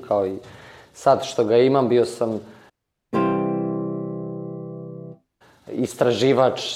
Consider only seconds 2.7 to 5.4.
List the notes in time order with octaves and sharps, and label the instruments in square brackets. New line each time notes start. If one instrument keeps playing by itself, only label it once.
[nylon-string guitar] C3 E3 G3 G4 C5 F5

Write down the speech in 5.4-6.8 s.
istraživač,